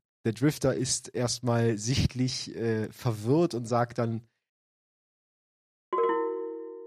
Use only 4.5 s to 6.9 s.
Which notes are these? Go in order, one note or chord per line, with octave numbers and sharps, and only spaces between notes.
F#4
A#4
F#4
E4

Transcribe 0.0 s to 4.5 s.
der Drifter ist erstmal sichtlich äh, verwirrt und sagt dann,